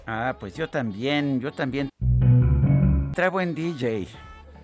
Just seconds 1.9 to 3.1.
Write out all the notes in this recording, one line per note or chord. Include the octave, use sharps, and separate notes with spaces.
B1
B2 B3
C#2
C#3 F#3 C#4
C#2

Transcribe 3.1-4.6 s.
Trae buen DJ.